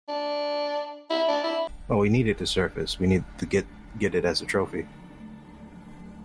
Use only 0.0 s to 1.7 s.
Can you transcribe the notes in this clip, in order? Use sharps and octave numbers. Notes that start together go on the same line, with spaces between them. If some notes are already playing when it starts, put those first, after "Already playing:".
D4
E4
D4
E4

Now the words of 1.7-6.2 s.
Well, we need it to surface. We need to get get it as a trophy.